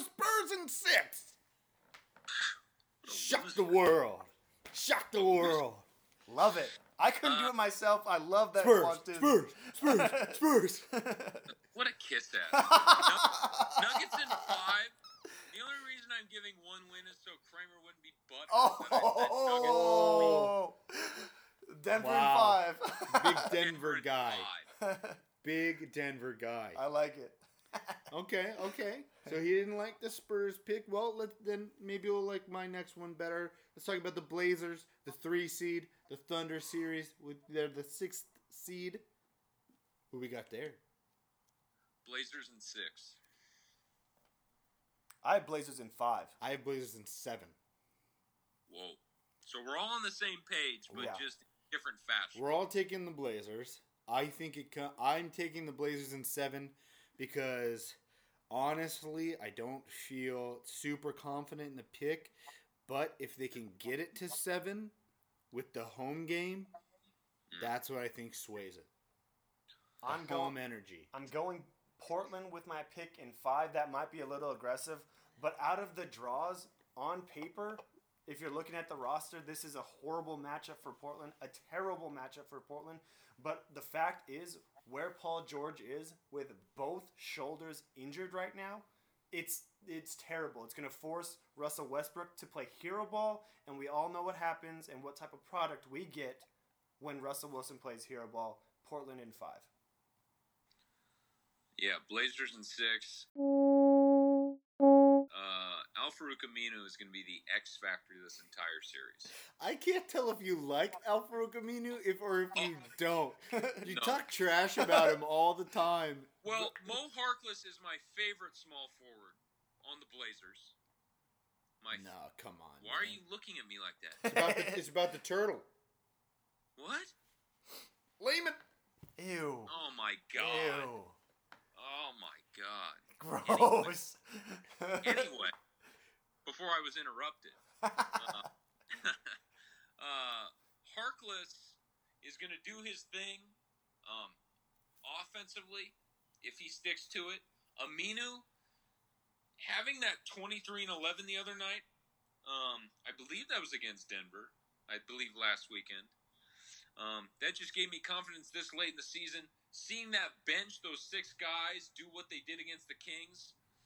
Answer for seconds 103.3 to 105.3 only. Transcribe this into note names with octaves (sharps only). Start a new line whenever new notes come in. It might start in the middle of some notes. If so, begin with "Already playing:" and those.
C#4
C#4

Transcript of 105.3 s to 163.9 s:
Uh, Al-Farouq Aminu is going to be the X factor this entire series. I can't tell if you like Al-Farouq Aminu if or if you don't. You No. talk trash about him all the time. Well, Mo Harkless is my favorite small forward on the Blazers. My no, come on. Why are you looking at me like It's that? about the, it's about the turtle. what? Lehman. Ew. Oh my god. Ew. Oh my god. Gross. Anyway, before I was interrupted, uh, uh, Harkless is going to do his thing um, offensively if he sticks to it. Aminu having that 23 and 11 the other night, um, I believe that was against Denver. I believe last weekend. Um, that just gave me confidence this late in the season. Seeing that bench, those six guys, do what they did against the Kings,